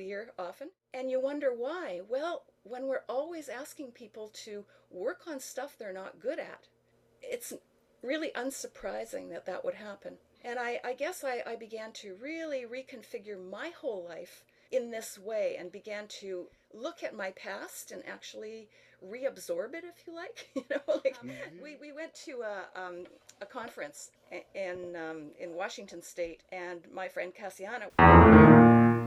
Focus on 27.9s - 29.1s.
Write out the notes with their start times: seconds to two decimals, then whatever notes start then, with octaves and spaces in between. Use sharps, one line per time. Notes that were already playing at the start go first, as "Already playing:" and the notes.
27.99 E2
28.10 F2
28.21 A2
28.32 D#3
28.43 A#2